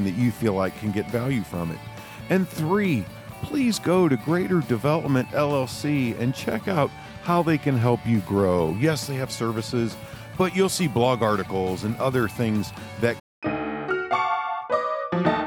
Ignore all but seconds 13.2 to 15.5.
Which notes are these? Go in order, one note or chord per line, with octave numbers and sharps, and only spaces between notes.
D2 D#4 D#7
F#4 F6
F5 F#5 A5 C#6 D6 C#7
B4 C#5 D#5 D6
F3 F#3
A#1 D#2 A3 D#5 A5